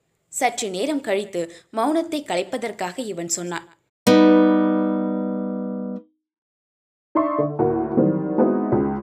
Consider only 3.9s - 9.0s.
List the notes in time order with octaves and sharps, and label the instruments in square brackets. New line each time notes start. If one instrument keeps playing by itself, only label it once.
[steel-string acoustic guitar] G3 B3 D#4
[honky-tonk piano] D4 D#4 D5 E5 C6 C#6
D3
D2 A2 A#3 F#4
D#3 E3 F#3 G3 C4
G#3 B3 C4 D#4 E4 F#4
C#2 G#3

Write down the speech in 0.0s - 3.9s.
சற்று நேரம் கழித்து மௌனத்தை கலைப்பதற்காக இவன் சொன்னான்